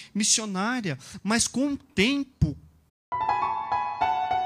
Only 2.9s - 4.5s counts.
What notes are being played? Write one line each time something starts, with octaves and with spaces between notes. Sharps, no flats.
B5
A5
G#5 B5
A5 C#6
G#5 B5
F#5 A5
F#5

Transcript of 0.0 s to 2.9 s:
missionária. Mas com o tempo,